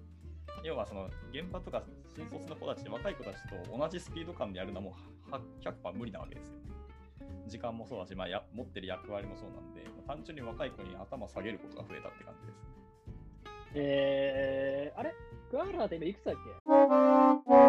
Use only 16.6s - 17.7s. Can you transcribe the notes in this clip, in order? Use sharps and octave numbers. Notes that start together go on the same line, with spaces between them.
C#4 D#4
C4 D4
B3 C#4